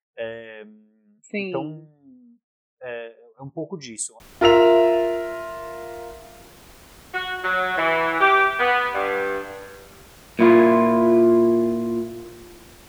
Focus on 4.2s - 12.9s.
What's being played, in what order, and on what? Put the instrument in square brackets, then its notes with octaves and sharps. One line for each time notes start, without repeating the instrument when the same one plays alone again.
[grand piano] F4 A#4 E5 F7
[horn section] F#4
F#3
E3
G4
B3
G2
[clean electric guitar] A#2 E4 F4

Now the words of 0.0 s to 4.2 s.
É, Sim. Então, é, é um pouco disso.